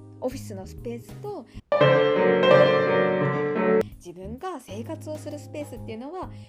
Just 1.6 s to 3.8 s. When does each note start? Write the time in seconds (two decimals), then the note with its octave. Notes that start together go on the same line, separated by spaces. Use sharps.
1.72 D5
1.81 D3 C5
2.16 F#3 A#3
2.43 C5
2.51 D3 D5
2.86 F#3 A#3
3.21 D3
3.55 F#3 A3